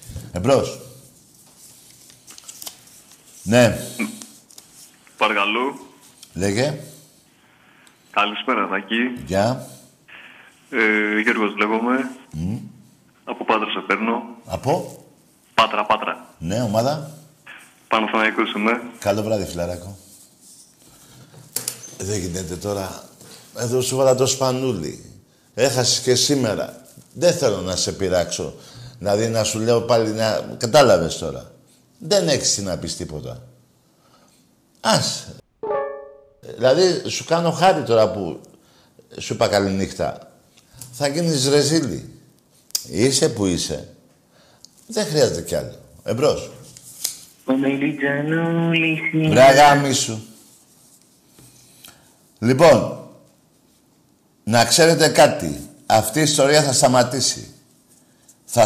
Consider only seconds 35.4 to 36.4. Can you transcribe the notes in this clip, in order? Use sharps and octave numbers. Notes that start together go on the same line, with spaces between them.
G#4 A4 C#5 D5